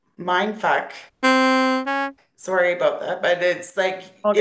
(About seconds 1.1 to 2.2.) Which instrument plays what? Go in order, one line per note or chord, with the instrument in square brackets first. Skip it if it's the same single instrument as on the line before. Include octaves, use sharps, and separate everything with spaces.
[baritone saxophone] C4
C#4